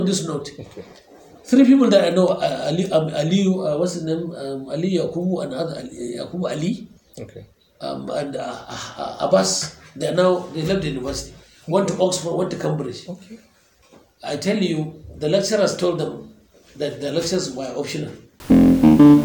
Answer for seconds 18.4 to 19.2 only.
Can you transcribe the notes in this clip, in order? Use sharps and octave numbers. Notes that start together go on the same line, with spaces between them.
F1
D#2
D3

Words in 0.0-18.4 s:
this note. Okay. Three people that I know, uh, Ali, um, Ali uh, what's his name? Um, Ali Yakubu and other Yakubu Ali Okay. um, and uh, uh, Abbas. They are now they left the university. Went to Oxford, went to Cambridge. Okay. I tell you, the lecturers told them that the lectures were optional